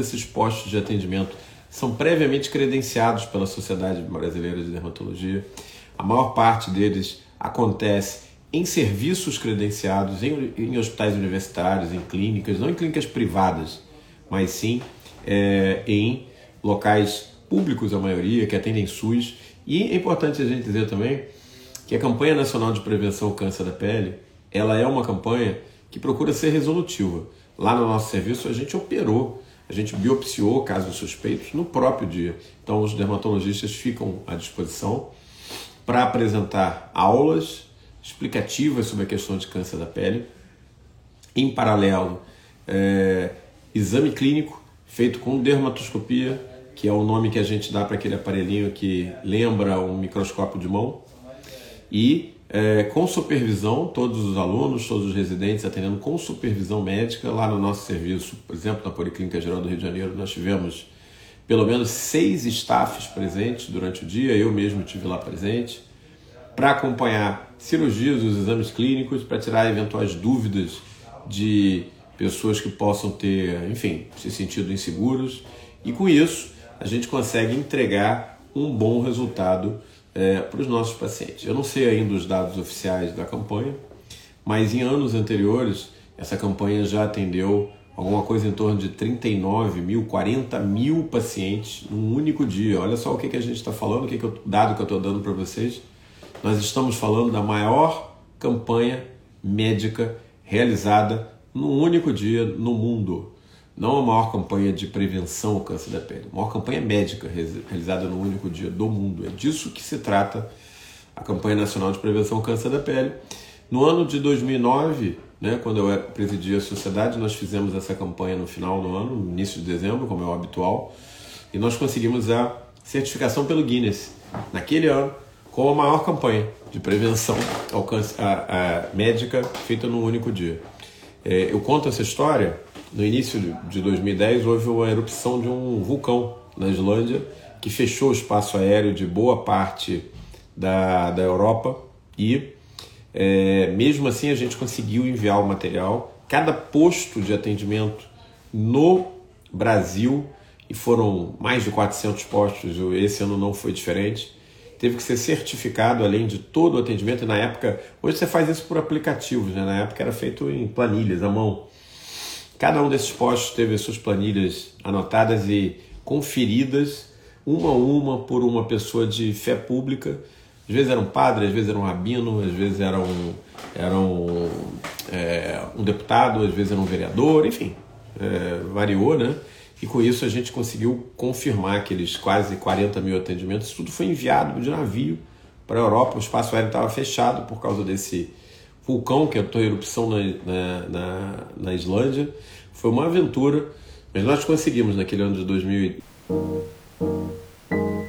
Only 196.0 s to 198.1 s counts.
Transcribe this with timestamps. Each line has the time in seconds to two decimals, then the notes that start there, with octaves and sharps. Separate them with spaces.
196.29 F#2 D#3 A#3
197.01 F#2 D#3 A#3
197.71 F#2 D#3 G#3 B6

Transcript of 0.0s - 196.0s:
esses postos de atendimento são previamente credenciados pela Sociedade Brasileira de Dermatologia. A maior parte deles acontece em serviços credenciados, em, em hospitais universitários, em clínicas, não em clínicas privadas, mas sim é, em locais públicos, a maioria, que atendem SUS. E é importante a gente dizer também que a campanha nacional de prevenção ao câncer da pele, ela é uma campanha que procura ser resolutiva. Lá no nosso serviço a gente operou, a gente biopsiou casos suspeitos no próprio dia. Então os dermatologistas ficam à disposição para apresentar aulas explicativas sobre a questão de câncer da pele. Em paralelo, é, exame clínico feito com dermatoscopia, que é o nome que a gente dá para aquele aparelhinho que lembra um microscópio de mão, e é, com supervisão, todos os alunos, todos os residentes atendendo com supervisão médica lá no nosso serviço, por exemplo, na Policlínica Geral do Rio de Janeiro, nós tivemos pelo menos seis staffs presentes durante o dia, eu mesmo estive lá presente, para acompanhar cirurgias, os exames clínicos, para tirar eventuais dúvidas de pessoas que possam ter, enfim, se sentido inseguros. E com isso, a gente consegue entregar um bom resultado é, para os nossos pacientes. Eu não sei ainda os dados oficiais da campanha, mas em anos anteriores, essa campanha já atendeu alguma coisa em torno de 39 mil, 40 mil pacientes num único dia. Olha só o que, que a gente está falando, o que, que eu, dado que eu estou dando para vocês. Nós estamos falando da maior campanha médica realizada num único dia no mundo. Não a maior campanha de prevenção ao câncer da pele, a maior campanha médica realizada no único dia do mundo. É disso que se trata a campanha nacional de prevenção ao câncer da pele. No ano de 2009, né, quando eu presidi a sociedade, nós fizemos essa campanha no final do ano, no início de dezembro, como é o habitual, e nós conseguimos a certificação pelo Guinness, naquele ano, com a maior campanha de prevenção ao câncer a, a médica feita num único dia. É, eu conto essa história. No início de 2010, houve uma erupção de um vulcão na Islândia que fechou o espaço aéreo de boa parte da, da Europa e é, mesmo assim, a gente conseguiu enviar o material. Cada posto de atendimento no Brasil, e foram mais de 400 postos, esse ano não foi diferente, teve que ser certificado além de todo o atendimento. Na época, hoje você faz isso por aplicativos, né? na época era feito em planilhas, à mão. Cada um desses postos teve as suas planilhas anotadas e conferidas, uma a uma, por uma pessoa de fé pública às vezes era um padre, às vezes era um rabino, às vezes era um, era um, é, um deputado, às vezes era um vereador, enfim, é, variou, né? E com isso a gente conseguiu confirmar aqueles quase 40 mil atendimentos. Tudo foi enviado de navio para a Europa. O espaço aéreo estava fechado por causa desse vulcão que entrou em erupção na, na, na, na Islândia. Foi uma aventura, mas nós conseguimos naquele ano de 2000,